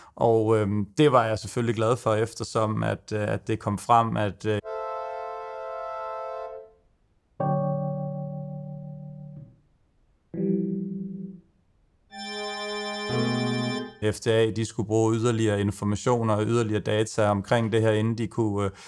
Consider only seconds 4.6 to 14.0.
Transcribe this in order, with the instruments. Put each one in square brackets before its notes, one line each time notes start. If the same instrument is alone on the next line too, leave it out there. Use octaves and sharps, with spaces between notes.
[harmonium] A4 C5 E5 F5
[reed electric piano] A#2 D3 F#3 C#5 D5 G5
[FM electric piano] E3 F3 G3
[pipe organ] G#3 G5 A6
[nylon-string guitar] B2 A3